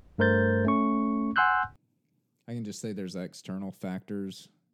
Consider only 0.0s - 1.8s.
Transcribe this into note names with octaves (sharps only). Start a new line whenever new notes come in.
G2 A3 A#4 C5 G6 A6
A3 C#4 C#6
F#5 G#5 C6 E6 F#6 G6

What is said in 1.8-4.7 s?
I can just say there's external factors